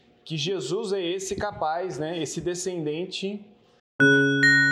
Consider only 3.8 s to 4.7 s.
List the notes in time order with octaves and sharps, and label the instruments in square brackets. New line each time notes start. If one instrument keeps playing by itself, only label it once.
[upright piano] C#3 [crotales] F#6
[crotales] A#6